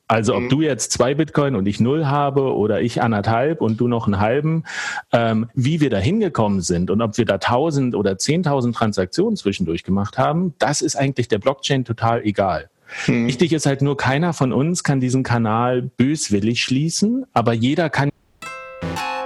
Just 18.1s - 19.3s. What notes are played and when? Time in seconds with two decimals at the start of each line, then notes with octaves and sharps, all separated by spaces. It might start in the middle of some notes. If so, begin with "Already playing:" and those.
18.42 C5 E5
18.82 G#1 F2 E3
18.96 C4 F#4 G#5 A5